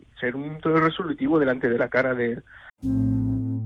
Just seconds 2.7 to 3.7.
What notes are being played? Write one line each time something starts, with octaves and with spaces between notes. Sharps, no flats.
A#1 A2 C4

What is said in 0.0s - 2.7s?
ser un todo resolutivo delante de la cara de,